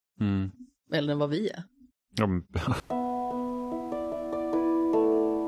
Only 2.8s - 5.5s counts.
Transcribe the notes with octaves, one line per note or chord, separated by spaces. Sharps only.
B3 E5
B3
E4 E5
D5
E4 E5
D5
E4 B4
A3